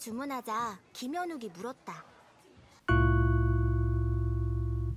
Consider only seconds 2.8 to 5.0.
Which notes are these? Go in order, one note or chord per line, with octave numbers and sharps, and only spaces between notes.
C2 A2 E4 F4 C#6 F#6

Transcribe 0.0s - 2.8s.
주문하자 김현욱이 물었다.